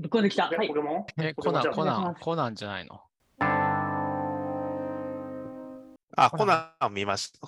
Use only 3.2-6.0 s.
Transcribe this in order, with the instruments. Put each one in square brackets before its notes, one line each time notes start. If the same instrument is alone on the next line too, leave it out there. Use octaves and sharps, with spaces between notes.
[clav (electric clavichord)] G2 D3 [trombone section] C4 D#4 [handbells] D4 E6 A6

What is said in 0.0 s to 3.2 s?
ぶっ込んできた。はいポ。ケモン？え、コナン、コナン、コナンじゃないの？